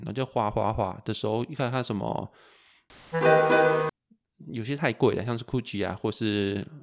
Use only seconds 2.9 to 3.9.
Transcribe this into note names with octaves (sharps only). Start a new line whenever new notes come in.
E3
D#3 E4 G4 B4 D#5
E4 G4 B4 D#5